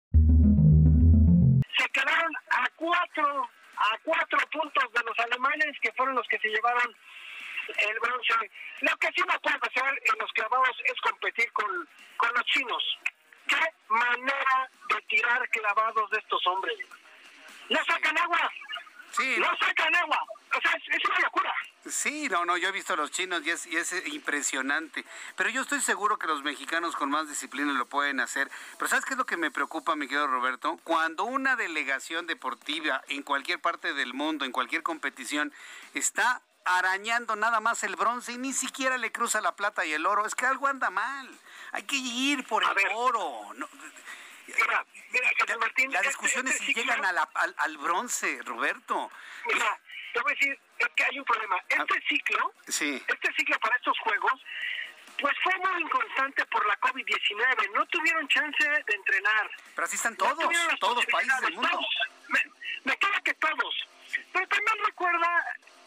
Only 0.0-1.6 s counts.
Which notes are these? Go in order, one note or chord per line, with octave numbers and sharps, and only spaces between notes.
D#2
B3
G#3
D#3
D#2
B3
E2
A3
F3
C3